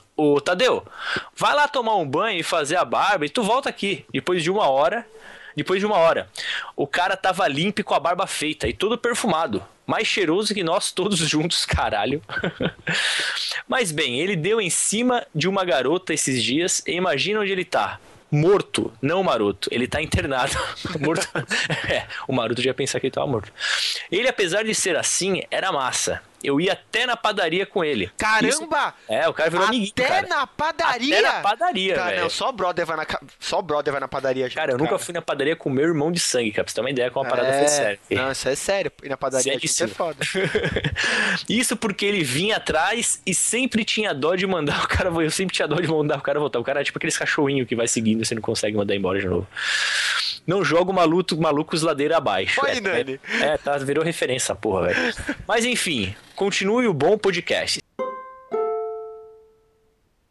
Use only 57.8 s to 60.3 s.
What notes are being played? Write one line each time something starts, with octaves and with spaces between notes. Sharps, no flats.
C5
A4 F5